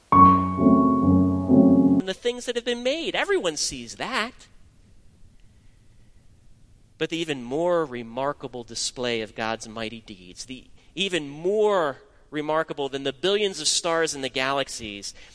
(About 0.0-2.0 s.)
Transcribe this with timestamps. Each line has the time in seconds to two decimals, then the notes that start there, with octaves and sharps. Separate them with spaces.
0.12 F#2 C#6
0.57 C#3 F#3 A3 C4
1.03 F#2
1.48 C#3 F#3 A3 C4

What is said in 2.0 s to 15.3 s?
and the things that have been made. Everyone sees that. But the even more remarkable display of God's mighty deeds, the even more remarkable than the billions of stars in the galaxies,